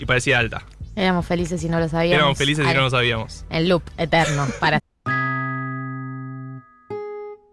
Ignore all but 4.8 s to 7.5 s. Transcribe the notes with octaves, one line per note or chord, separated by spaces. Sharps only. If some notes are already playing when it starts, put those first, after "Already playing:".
C3 D#6 G#6 B6
G#4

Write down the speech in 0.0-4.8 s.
parecía alta. Éramos felices y no lo sabíamos. Éramos felices y Al- no lo sabíamos. El loop eterno, para